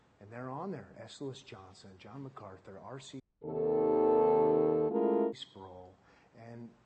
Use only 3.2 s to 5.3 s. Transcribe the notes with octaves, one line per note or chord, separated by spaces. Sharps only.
D#2 C3 D#3 A4
G#3 A3 C#4 E4 F4 A#4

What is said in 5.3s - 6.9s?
Sproul. And